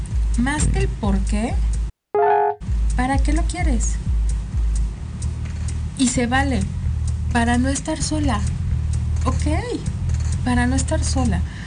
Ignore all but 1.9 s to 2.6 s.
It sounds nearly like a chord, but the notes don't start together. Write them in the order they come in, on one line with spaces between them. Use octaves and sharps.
G#4 F5 A5 F#5 G#5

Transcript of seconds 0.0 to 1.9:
Más que el por qué,